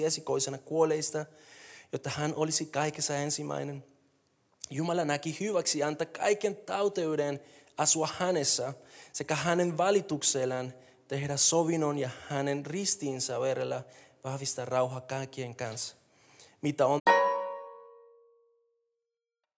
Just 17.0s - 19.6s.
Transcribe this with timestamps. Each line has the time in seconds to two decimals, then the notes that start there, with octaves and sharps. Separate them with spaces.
17.07 A#4 B4 C#5 B5